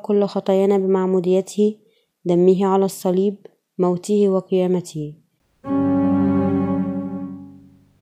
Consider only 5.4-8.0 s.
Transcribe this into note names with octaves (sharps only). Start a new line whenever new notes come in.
G1 F#3 G3 C#4